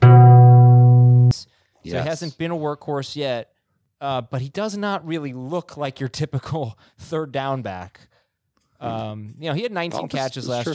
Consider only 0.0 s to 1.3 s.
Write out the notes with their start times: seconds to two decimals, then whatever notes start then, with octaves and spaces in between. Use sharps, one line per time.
0.02 B2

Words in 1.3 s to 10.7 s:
So Yes. he hasn't been a workhorse yet. Uh, but he does not really look like your typical third down back. Um, you know, he had 19 Oh, catches last true.